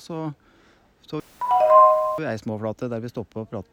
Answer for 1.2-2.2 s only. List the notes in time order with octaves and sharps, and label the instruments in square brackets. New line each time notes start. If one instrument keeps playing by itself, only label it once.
[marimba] B5
F#5
D#5
C6